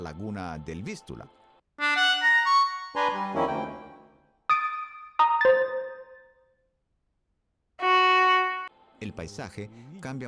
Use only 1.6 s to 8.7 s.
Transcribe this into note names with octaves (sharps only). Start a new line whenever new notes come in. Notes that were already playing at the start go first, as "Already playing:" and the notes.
D4
F#5
A#5
C#6
D4 B4 G#5 A#5 C6
G3
F2 D#3 A#3 C#4 E4
D2 G5
D#6 A6 D7
A#5 D#6
C5 A6
F#4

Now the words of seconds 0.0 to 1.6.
laguna del Vístula.